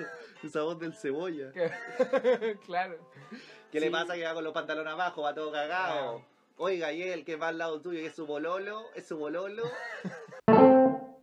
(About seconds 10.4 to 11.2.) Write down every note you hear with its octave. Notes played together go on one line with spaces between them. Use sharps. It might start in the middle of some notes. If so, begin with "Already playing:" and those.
A3
A4
C4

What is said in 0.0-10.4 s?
Esa voz del cebolla. claro. ¿Qué le pasa que va con los pantalones abajo? Va todo cagado. Ah. Oiga, y él que va al lado tuyo, que es su bololo, es su bololo.